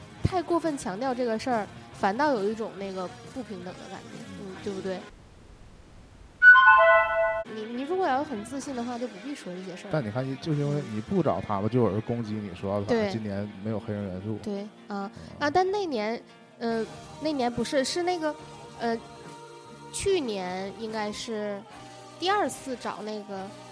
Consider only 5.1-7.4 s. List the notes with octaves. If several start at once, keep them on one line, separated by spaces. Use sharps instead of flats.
F#6
C6
A5
E5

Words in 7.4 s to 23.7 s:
你你如果要很自信的话，就不必说这些事儿。但你看，就是因为你不找他们，就有人攻击你说奥斯对今年没有黑人元素。对啊啊！但那年，呃，那年不是是那个，呃，去年应该是第二次找那个